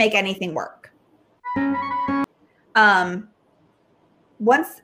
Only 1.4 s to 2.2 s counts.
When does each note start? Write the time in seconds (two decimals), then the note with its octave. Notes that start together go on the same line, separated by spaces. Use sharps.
1.45 B5
1.56 C#4 A#5
1.73 B5
1.82 C#6
1.91 B5
2.07 C#4 C#6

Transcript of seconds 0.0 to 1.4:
make anything work.